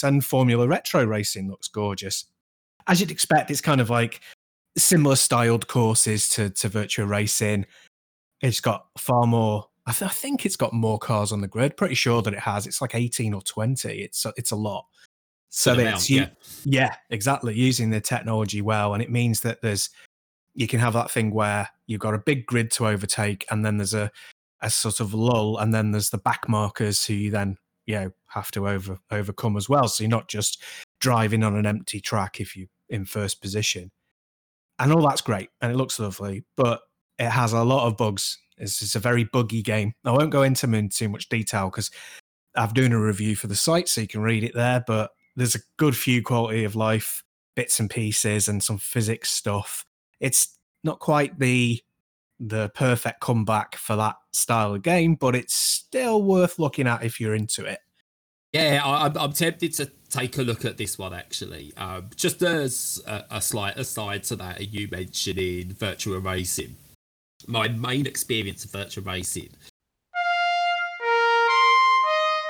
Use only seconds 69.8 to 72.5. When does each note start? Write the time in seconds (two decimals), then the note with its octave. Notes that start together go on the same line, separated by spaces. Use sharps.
70.16 F5
71.02 A#4
71.49 C6
72.06 D#5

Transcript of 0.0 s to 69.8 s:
And Formula Retro Racing looks gorgeous, as you'd expect. It's kind of like similar styled courses to to Virtua Racing. It's got far more. I, th- I think it's got more cars on the grid. Pretty sure that it has. It's like 18 or 20. It's it's a lot. So amount, you, yeah. yeah, exactly. Using the technology well, and it means that there's you can have that thing where you've got a big grid to overtake, and then there's a a sort of lull, and then there's the back markers who you then you know have to over overcome as well. So you're not just driving on an empty track if you're in first position, and all that's great, and it looks lovely, but it has a lot of bugs. It's, it's a very buggy game. I won't go into them in too much detail because I'm doing a review for the site, so you can read it there. But there's a good few quality of life bits and pieces and some physics stuff. It's not quite the the perfect comeback for that style of game, but it's still worth looking at if you're into it. Yeah, I, I'm, I'm tempted to take a look at this one actually. Um, just as a, a slight aside to that, you mentioned in Virtua Racing. My main experience of Virtua Racing